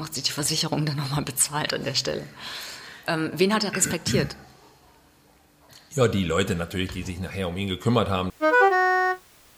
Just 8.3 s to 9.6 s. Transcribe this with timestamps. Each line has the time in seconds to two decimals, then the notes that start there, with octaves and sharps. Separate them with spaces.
8.42 D#4
8.51 B4
8.61 G4
8.70 F#4